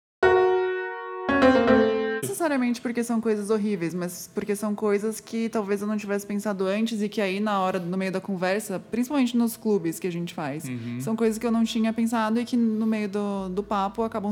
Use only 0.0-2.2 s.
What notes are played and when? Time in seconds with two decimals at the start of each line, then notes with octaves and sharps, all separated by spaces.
0.23 F#4 A#4
1.29 C#4
1.42 C4
1.55 A#3
1.67 A3 C4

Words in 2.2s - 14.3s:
necessariamente porque são coisas horríveis, mas porque são coisas que talvez eu não tivesse pensado antes e que aí na hora, no meio da conversa, principalmente nos clubes que a gente faz, são coisas que eu não tinha pensado e que no meio do, do papo acabam